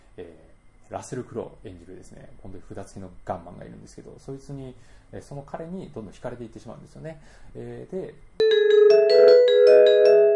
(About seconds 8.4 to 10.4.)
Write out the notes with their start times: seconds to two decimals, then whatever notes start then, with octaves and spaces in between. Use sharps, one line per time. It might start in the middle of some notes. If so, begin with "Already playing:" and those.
Already playing: A4
8.51 G#4
8.71 G#4
8.90 E5
9.10 B4
9.28 B4
9.48 G#4
9.67 D#5
9.86 G#4
10.05 E5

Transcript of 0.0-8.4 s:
え、ラッセル・クロウ演じるですね、本当に札付きのガンマンがいるんですけど、そいつに、その彼にどんどん惹かれていってしまうんですよね。えで、